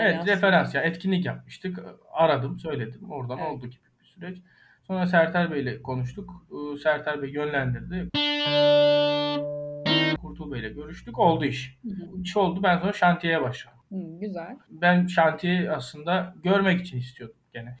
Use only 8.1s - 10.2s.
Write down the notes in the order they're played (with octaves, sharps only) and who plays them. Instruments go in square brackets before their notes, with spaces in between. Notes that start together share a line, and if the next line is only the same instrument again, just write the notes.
[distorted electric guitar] D4
[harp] D3
[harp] D#3 C4 E4 [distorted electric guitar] D#4